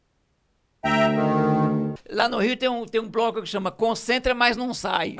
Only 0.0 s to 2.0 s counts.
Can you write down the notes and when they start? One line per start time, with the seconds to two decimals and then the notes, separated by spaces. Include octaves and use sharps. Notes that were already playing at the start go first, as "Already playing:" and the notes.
0.85 D2 E5 G5 A#5
1.15 D#3